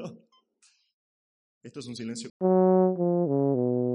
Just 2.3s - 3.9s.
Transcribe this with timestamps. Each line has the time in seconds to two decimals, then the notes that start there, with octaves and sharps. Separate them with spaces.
2.42 F#3
2.98 F3
3.27 C#3
3.55 B2